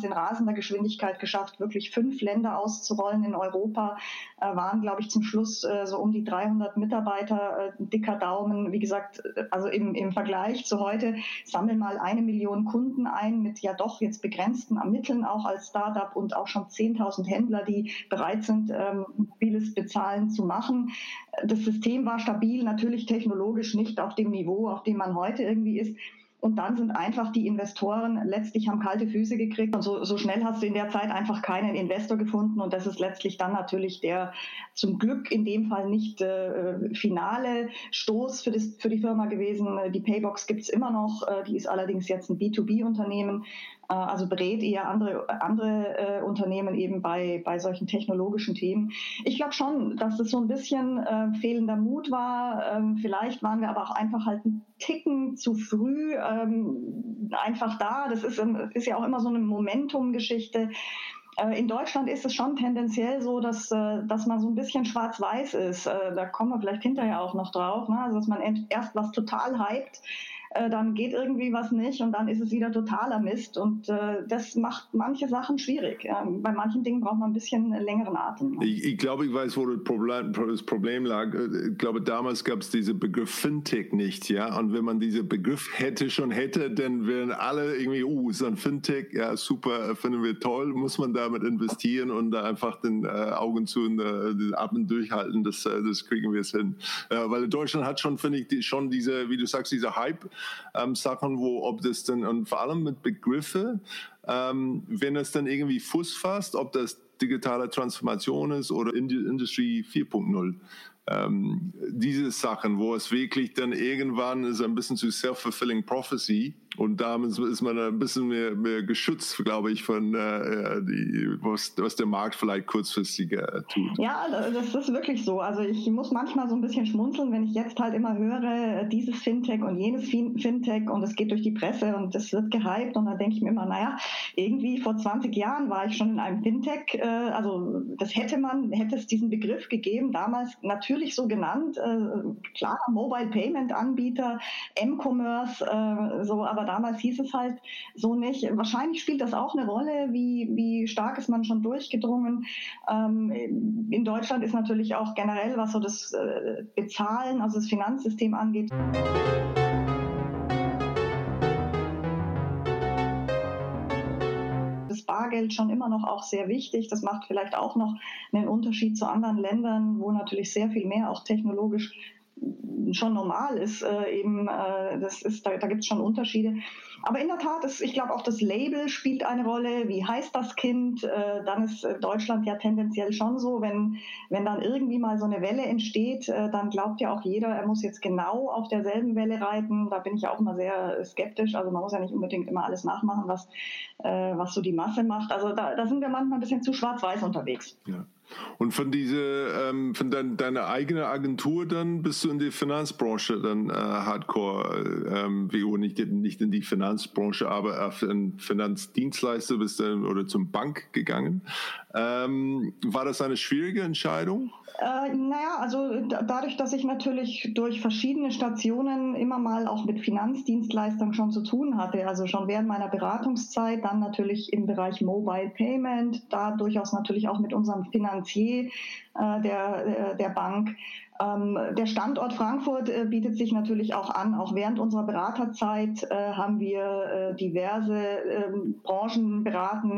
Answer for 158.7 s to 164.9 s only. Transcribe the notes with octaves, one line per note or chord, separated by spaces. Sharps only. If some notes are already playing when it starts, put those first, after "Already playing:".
Already playing: C3
E2
C#3 C5 D#5
G#4
D#2
F#4 A4
C3 G#4 C5
C#2
C3 F#4 A4
C2
C#3 G#4
E2
C#3
D#2
C3 F#4
C#2
C#3 G#4
F#2 F#4 A4
C3
C2
D#3 F#4 A4
E2
D#3 G#4
E2
E3
F#2
C#3
C#2
C3 F#4 A4
C2 F#4 A4
C3 F#4 A4
C2
C#3 C5 D#5
F#2
C#3
D#2
C3 A4 C#5
C2
C3 F#4 A4
C2
C3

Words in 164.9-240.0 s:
das Bargeld schon immer noch auch sehr wichtig. Das macht vielleicht auch noch einen Unterschied zu anderen Ländern, wo natürlich sehr viel mehr auch technologisch schon normal ist. Äh, eben, äh, das ist, da, da gibt es schon Unterschiede. Aber in der Tat, ist, ich glaube auch das Label spielt eine Rolle. Wie heißt das Kind? Äh, dann ist äh, Deutschland ja tendenziell schon so, wenn, wenn dann irgendwie mal so eine Welle entsteht, äh, dann glaubt ja auch jeder, er muss jetzt genau auf derselben Welle reiten. Da bin ich auch immer sehr skeptisch. Also man muss ja nicht unbedingt immer alles nachmachen, was, äh, was so die Masse macht. Also da, da sind wir manchmal ein bisschen zu schwarz-weiß unterwegs. Ja. Und von diese, ähm, von dein, deiner eigenen Agentur dann bist du in die Finanzbranche dann äh, Hardcore, ähm, wie nicht, nicht in die Finanzbranche, aber auf einen Finanzdienstleister bist du oder zum Bank gegangen. Ähm, war das eine schwierige Entscheidung? Äh, naja, also dadurch, dass ich natürlich durch verschiedene Stationen immer mal auch mit Finanzdienstleistern schon zu tun hatte, also schon während meiner Beratungszeit, dann natürlich im Bereich Mobile Payment, da durchaus natürlich auch mit unserem Finanzier äh, der, äh, der Bank. Ähm, der Standort Frankfurt äh, bietet sich natürlich auch an. Auch während unserer Beraterzeit äh, haben wir äh, diverse ähm, Branchen beraten.